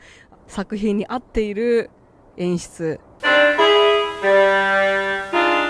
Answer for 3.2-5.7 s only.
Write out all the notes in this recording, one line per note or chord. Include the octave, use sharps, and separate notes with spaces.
D#3 G3 C4 D4 C5 D5
E4 G#4
G3
G#3 D4 D#4 F4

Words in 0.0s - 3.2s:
作品に合っている演出、